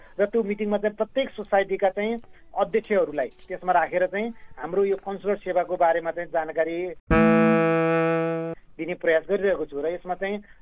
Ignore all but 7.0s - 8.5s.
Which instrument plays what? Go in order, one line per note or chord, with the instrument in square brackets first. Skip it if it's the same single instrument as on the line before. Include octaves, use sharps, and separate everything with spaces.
[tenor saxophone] E3 [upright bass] A3